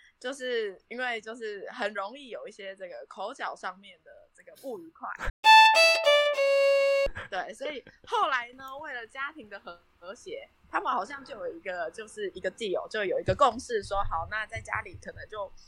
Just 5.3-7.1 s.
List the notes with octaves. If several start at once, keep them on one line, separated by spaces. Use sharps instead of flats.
A5
E5
D5
C#5